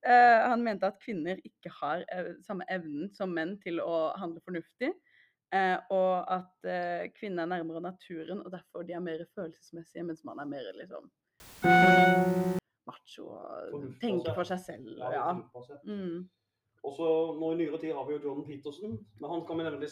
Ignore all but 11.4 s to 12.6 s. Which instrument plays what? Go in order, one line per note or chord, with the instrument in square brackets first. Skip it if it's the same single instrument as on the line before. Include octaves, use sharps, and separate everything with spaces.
[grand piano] F3 [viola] F#5
[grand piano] F#3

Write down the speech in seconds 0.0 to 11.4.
Eh, han mente at kvinner ikke har eh, samme evnen som menn til å handle fornuftig. Eh, og at kvinner er nærmere naturen, og derfor de er mer følelsesmessige, mens man er mer liksom